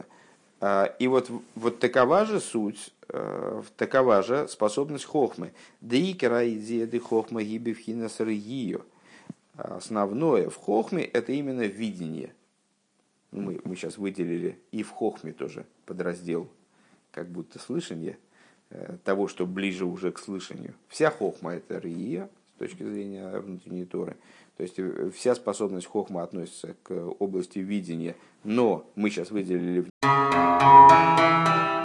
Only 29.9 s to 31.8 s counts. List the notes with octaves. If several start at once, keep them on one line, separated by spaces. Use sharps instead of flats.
C#3
F2
C#3
E3
E3
G3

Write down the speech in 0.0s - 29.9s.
А, и вот, вот такова же суть, э, такова же способность хохмы. Дикера идея де хохма гибевхина саргию. Основное в хохме это именно видение. Ну, мы, мы сейчас выделили и в хохме тоже подраздел, как будто слышание э, того, что ближе уже к слышанию. Вся хохма это рия с точки зрения внутренней торы. То есть э, вся способность хохма относится к области видения, но мы сейчас выделили в